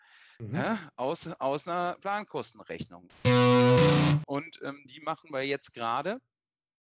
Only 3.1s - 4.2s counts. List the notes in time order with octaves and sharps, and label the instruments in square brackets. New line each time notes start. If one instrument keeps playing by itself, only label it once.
[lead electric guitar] B2 [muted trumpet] B4
[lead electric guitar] F2 D3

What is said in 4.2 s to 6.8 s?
Und ähm, die machen wir jetzt gerade.